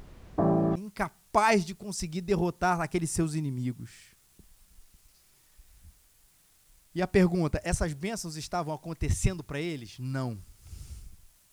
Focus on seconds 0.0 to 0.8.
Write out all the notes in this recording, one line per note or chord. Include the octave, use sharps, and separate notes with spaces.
A1 A2 E3 G3 E4